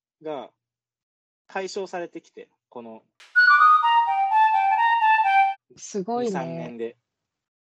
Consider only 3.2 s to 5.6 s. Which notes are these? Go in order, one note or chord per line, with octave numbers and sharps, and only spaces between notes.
F#6
D6
D#6
A#5
G5
A5
G5
A5
A#5
A5
G5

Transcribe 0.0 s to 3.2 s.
が解消されてきて、この